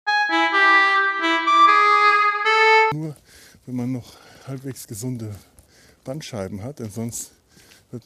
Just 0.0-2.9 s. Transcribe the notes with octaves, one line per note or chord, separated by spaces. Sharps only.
G#5
E4
G4
E4
D6
G#4
A4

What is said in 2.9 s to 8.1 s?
nur, wenn man noch halbwegs gesunde Bandscheiben hat, denn sonst wird